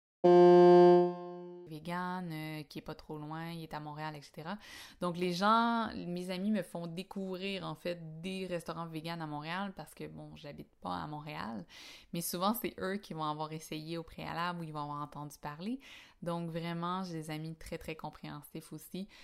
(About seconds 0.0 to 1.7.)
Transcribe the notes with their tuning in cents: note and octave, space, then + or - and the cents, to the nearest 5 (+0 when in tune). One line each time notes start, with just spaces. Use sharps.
F3 +20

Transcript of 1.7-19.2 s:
vegan, euh, qui est pas trop loin, il est à Montréal, etc. Donc les gens, mes amis me font découvrir en fait des restaurants vegan à Montréal parce que bon j'habite pas à Montréal, mais souvent c'est eux qui vont avoir essayé au préalable ou ils vont avoir entendu parler. Donc vraiment j'ai des amis très très compréhensifs aussi.